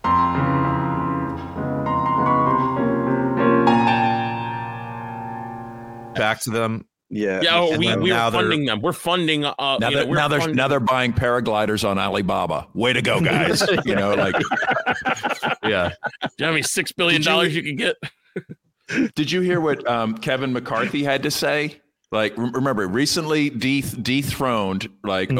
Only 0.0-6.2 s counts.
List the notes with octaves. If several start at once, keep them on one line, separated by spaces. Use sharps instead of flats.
F2 A#5 C6
C#3 E3
F2
C#3 E3
F2
C#3 E3 G#3 B3
F2 A#5 C6
A#5 C6
C#3 E3 G#3 B3
B5 C#6
C3 A#5 C6
F3 A#3 C#4
C3
F3 A#3 C#4
A#2 G#5 A#5
G5 A5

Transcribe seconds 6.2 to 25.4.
it back to them. Yeah. Yeah, oh, we then we now are funding them. We're funding. Uh, Now, you know, they're, we're now, they're, funding- now they're buying paragliders on Alibaba. Way to go, guys. you know, like, Yeah, Do you know how many six billion Did you- dollars you could get? did you hear what um, Kevin McCarthy had to say? Like, rem- remember, recently deth- dethroned, like, Mhm.